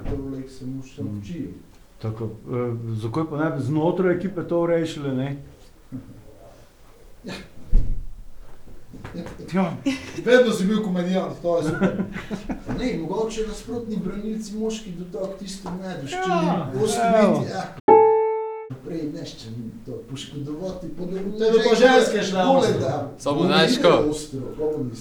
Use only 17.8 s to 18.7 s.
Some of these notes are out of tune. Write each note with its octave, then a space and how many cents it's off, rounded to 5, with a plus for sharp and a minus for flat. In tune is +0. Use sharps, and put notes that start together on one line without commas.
A4 +0 G#5 +0